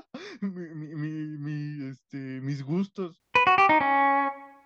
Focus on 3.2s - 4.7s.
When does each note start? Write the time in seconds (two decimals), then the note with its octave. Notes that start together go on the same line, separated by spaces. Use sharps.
3.35 B4
3.47 F#4
3.58 G4
3.69 D#4
3.81 C#4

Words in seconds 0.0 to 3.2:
mi, mi, mi- mi, este, mis gustos.